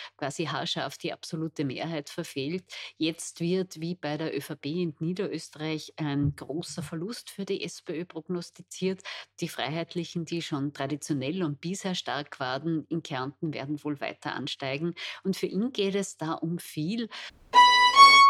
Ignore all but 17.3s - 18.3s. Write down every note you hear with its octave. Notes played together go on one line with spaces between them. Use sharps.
B5
C#6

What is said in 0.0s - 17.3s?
quasi haarscharf die absolute Mehrheit verfehlt. Jetzt wird, wie bei der ÖVP in Niederösterreich, ein großer Verlust für die SPÖ prognostiziert. Die Freiheitlichen, die schon traditionell und bisher stark Quaden in Kärnten werden wohl weiter ansteigen. Und für ihn geht es da um viel.